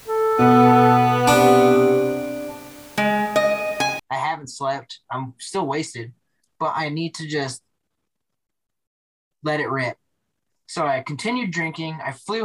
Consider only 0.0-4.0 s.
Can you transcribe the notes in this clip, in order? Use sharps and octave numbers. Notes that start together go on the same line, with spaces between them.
A4
B2 B3
C3 D4
G#3
D#5
G#5